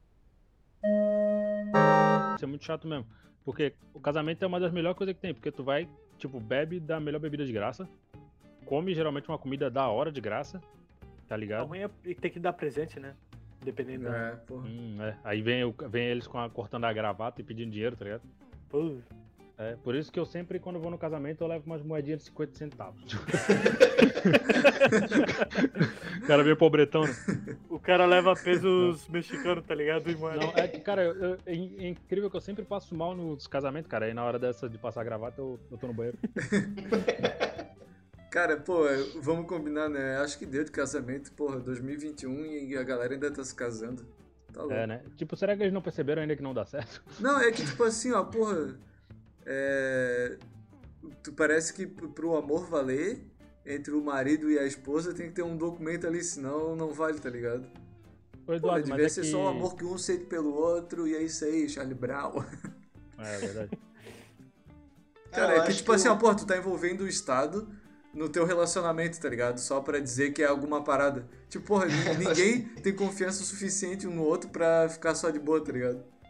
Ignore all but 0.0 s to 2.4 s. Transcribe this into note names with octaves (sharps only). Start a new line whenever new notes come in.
G#3 D#5
D#3 G#3 G4 C5 C#5 A#5 E6